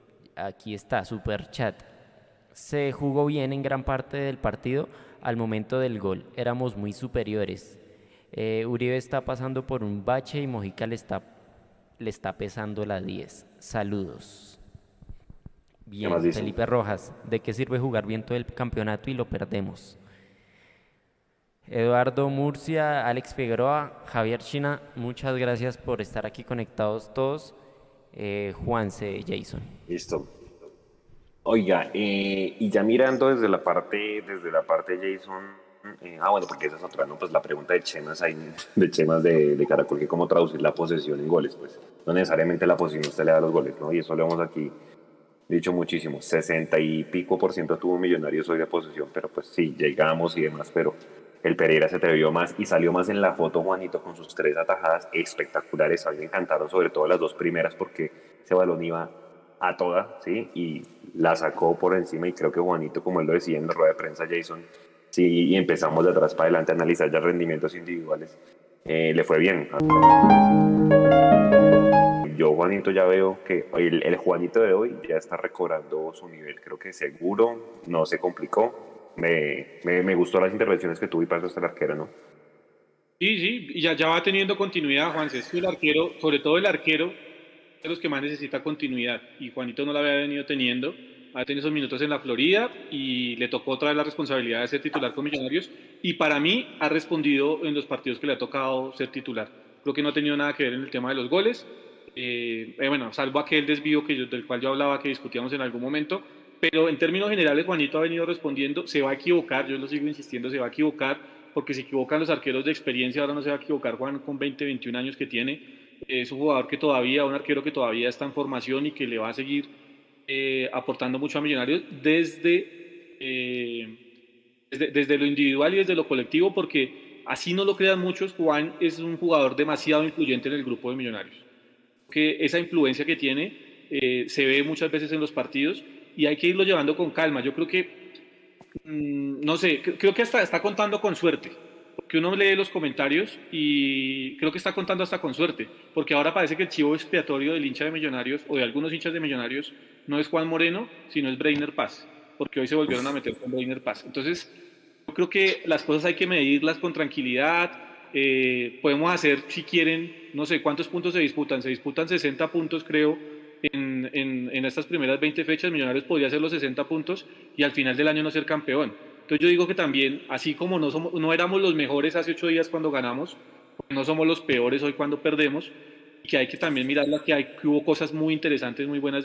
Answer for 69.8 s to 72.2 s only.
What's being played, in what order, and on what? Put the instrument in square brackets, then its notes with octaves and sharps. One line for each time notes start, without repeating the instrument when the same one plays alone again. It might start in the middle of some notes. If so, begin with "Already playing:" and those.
Already playing: [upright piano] D#3
[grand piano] C6
[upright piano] C#4
[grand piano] A#5
G#5
[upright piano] G#3
[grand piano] G5
[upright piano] D#3
D#3
[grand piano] C#5
[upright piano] C#4
[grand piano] F5
F5
[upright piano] G#3 [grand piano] D#5
[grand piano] C#5
[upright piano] D#3
[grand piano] C#5
[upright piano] D#3
[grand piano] G#5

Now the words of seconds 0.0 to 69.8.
aquí está, super chat. Se jugó bien en gran parte del partido al momento del gol, éramos muy superiores. Eh, Uribe está pasando por un bache y Mojica le está, le está pesando la 10. Saludos. Bien? Felipe Rojas, ¿de qué sirve jugar bien todo el campeonato y lo perdemos? Eduardo Murcia, Alex Figueroa, Javier China, muchas gracias por estar aquí conectados todos. Eh, Juanse, Jason. Listo. Oiga, eh, y ya mirando desde la parte, desde la parte de Jason, eh, ah bueno, porque esa es otra, ¿no? Pues la pregunta de Chemas ahí, de Chemas de, de Caracol, que cómo traducir la posesión en goles, pues no necesariamente la posesión usted le da los goles, ¿no? Y eso lo vemos aquí dicho muchísimo, 60 y pico por ciento tuvo Millonarios hoy de posesión, pero pues sí, llegamos y demás, pero el Pereira se atrevió más y salió más en la foto Juanito con sus tres atajadas espectaculares, a mí me encantaron sobre todo las dos primeras porque ese balón iba a toda, ¿sí? Y la sacó por encima y creo que Juanito, como él lo decía en la rueda de prensa, Jason, sí, y empezamos de atrás para adelante a analizar ya rendimientos individuales. Eh, le fue bien.